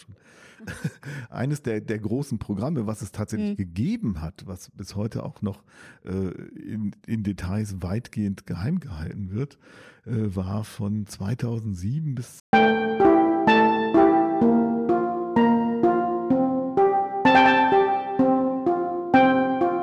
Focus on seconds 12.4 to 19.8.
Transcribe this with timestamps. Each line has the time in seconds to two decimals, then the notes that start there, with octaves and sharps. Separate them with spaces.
12.53 A3 G5
13.00 E4 G4
13.47 A3 A5
13.94 E4 G4
14.41 A#3
14.89 F4
15.36 A#3 A#5
15.83 F4
16.30 C4
16.77 G4
17.25 C4 A5
17.35 G5
17.46 A5
17.72 G4
18.19 C4
18.66 F4
19.14 C4 G5
19.61 F4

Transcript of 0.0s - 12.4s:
schon. Eines der, der großen Programme, was es tatsächlich Mhm. gegeben hat, was bis heute auch noch äh, in, in Details weitgehend geheim gehalten wird, äh, war von 2007 bis